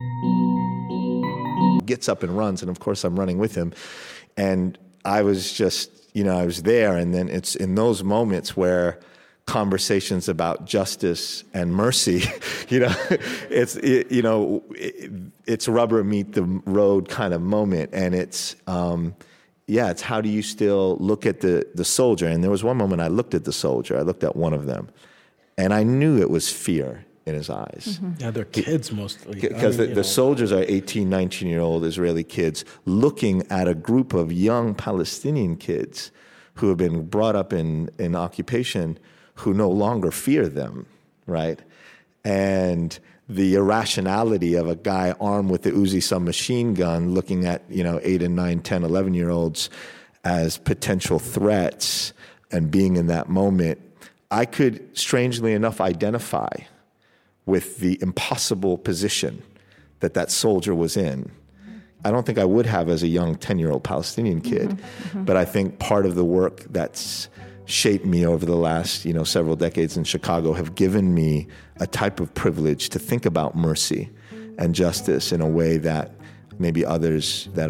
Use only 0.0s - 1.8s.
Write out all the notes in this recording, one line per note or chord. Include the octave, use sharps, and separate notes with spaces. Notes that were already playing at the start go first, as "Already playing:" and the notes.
Already playing: B2 A#5
F#3 B3
B2
F#3 B3
D3 B5
A#5
F#3 B3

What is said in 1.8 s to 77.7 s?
gets up and runs, and of course, I'm running with him. And I was just you know, I was there. And then it's in those moments where conversations about justice and mercy, you know, it's, it, you know, it, it's rubber meet the road kind of moment. And it's, um, yeah, it's how do you still look at the, the soldier? And there was one moment I looked at the soldier, I looked at one of them, and I knew it was fear in his eyes. Mm-hmm. Yeah, they're kids mostly. Because the, the soldiers are 18, 19 year old Israeli kids looking at a group of young Palestinian kids who have been brought up in, in occupation who no longer fear them, right? And the irrationality of a guy armed with the Uzi submachine gun looking at, you know, 8 and 9, 10, 11 year olds as potential threats and being in that moment, I could strangely enough identify with the impossible position that that soldier was in. I don't think I would have as a young 10 year old Palestinian kid, mm-hmm, mm-hmm. but I think part of the work that's shaped me over the last you know several decades in Chicago have given me a type of privilege to think about mercy and justice in a way that maybe others that